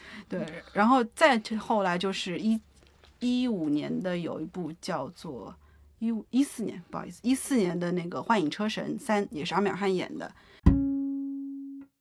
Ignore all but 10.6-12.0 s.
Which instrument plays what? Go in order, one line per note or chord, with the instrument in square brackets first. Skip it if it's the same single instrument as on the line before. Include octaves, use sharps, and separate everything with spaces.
[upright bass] C#4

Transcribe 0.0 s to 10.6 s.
对，然后再后来就是一一五年的有一部叫做一五一四年，不好意思，一四年的那个《幻影车神三》也是阿米尔汗演的。